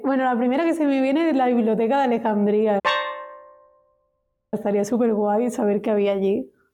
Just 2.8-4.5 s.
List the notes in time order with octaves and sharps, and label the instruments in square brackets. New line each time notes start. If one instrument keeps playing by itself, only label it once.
[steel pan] C5 D5 A5 A#5 C#6